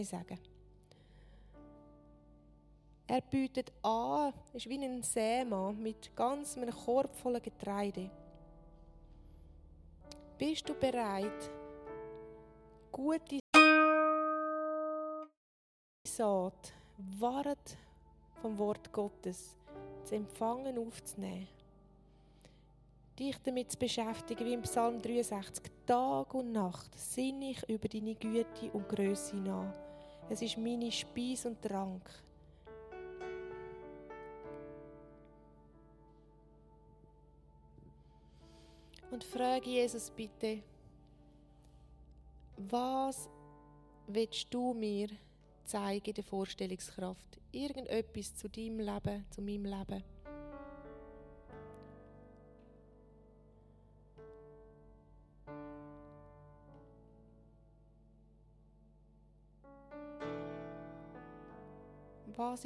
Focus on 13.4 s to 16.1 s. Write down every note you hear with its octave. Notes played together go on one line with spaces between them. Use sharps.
D#4 D#6